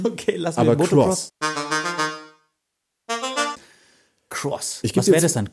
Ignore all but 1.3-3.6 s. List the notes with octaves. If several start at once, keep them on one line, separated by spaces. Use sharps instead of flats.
D#3
D3
D#3
F3
D#3
A#3
C4
A#3 D4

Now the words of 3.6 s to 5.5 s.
Cross. Cross. Ich Was wäre das dann?